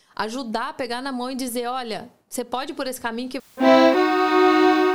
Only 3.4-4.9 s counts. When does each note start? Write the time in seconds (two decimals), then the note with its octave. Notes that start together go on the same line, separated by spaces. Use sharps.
3.61 C4 E4
3.94 D#4 F#4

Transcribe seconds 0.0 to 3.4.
Ajudar a pegar na mão e dizer, olha, você pode ir por esse caminho que